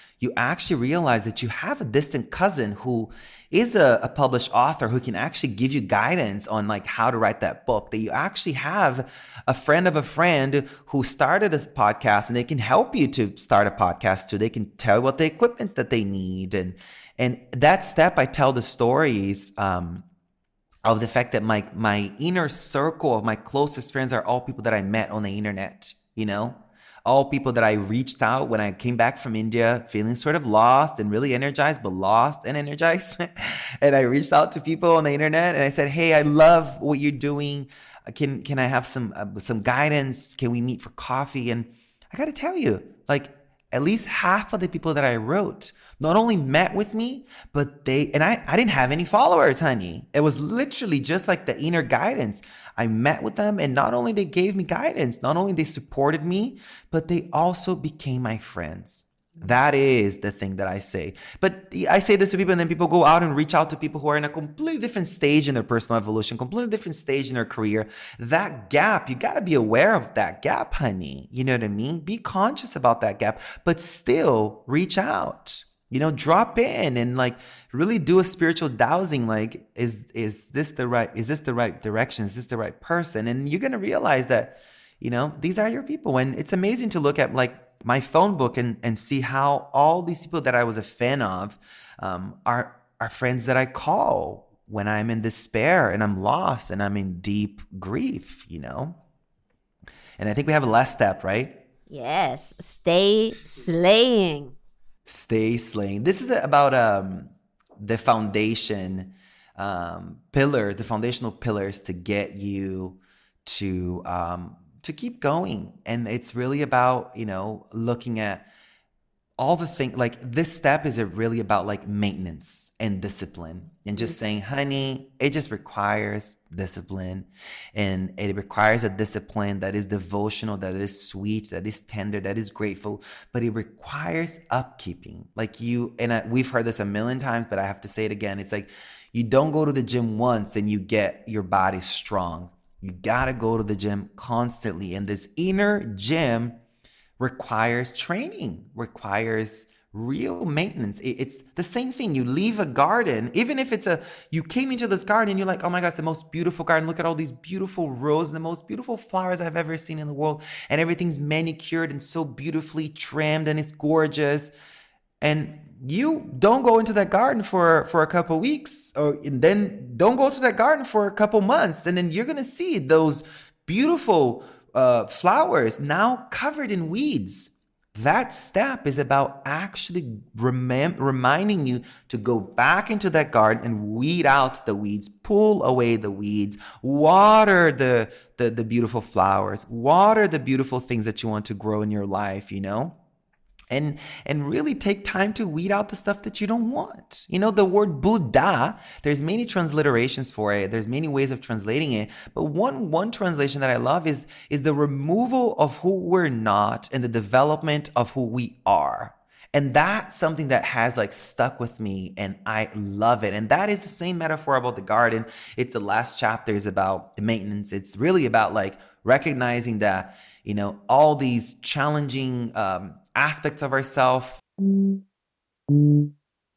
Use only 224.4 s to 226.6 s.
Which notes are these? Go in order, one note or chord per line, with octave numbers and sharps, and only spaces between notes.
G3
D3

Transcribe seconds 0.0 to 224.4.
you actually realize that you have a distant cousin who is a, a, published author who can actually give you guidance on like how to write that book that you actually have a friend of a friend who started a podcast and they can help you to start a podcast too. They can tell you what the equipment that they need and and that step i tell the stories um, of the fact that my my inner circle of my closest friends are all people that i met on the internet you know all people that I reached out when I came back from India, feeling sort of lost and really energized, but lost and energized. and I reached out to people on the internet and I said, "Hey, I love what you're doing. Can can I have some uh, some guidance? Can we meet for coffee?" And I got to tell you, like at least half of the people that I wrote not only met with me, but they, and I, I didn't have any followers, honey. It was literally just like the inner guidance. I met with them and not only they gave me guidance, not only they supported me, but they also became my friends. That is the thing that I say. But I say this to people, and then people go out and reach out to people who are in a completely different stage in their personal evolution, completely different stage in their career. That gap, you got to be aware of that gap, honey. You know what I mean? Be conscious about that gap, but still reach out. You know, drop in and like really do a spiritual dowsing. Like, is is this the right? Is this the right direction? Is this the right person? And you're gonna realize that, you know, these are your people. And it's amazing to look at like my phone book and, and see how all these people that I was a fan of um, are, are friends that I call when I'm in despair and I'm lost and I'm in deep grief, you know? And I think we have a last step, right? Yes, stay slaying. stay slaying. This is about um, the foundation um, pillars, the foundational pillars to get you to um, to keep going. And it's really about you know looking at all the things like this step is really about like maintenance and discipline and just mm-hmm. saying honey it just requires discipline and it requires a discipline that is devotional that is sweet that is tender that is grateful but it requires upkeeping like you and I, we've heard this a million times but i have to say it again it's like you don't go to the gym once and you get your body strong you gotta go to the gym constantly and this inner gym requires training, requires real maintenance. It's the same thing. You leave a garden, even if it's a, you came into this garden, you're like, oh my gosh, the most beautiful garden. Look at all these beautiful roses, the most beautiful flowers I've ever seen in the world. And everything's manicured and so beautifully trimmed and it's gorgeous. And you don't go into that garden for, for a couple weeks or and then don't go to that garden for a couple months. And then you're to see those beautiful uh, flowers now covered in weeds. That step is about actually rem- reminding you to go back into that garden and weed out the weeds, pull away the weeds, water the, the, the beautiful flowers, water the beautiful things that you want to grow in your life, you know? And and really take time to weed out the stuff that you don't want. You know, the word Buddha, there's many transliterations for it. There's many ways of translating it. But one one translation that I love is is the removal of who we're not and the development of who we are. And that's something that has like stuck with me and I love it. And that is the same metaphor about the garden. It's the last chapter is about the maintenance. It's really about like recognizing that, you know, all these challenging um, aspects of ourselves,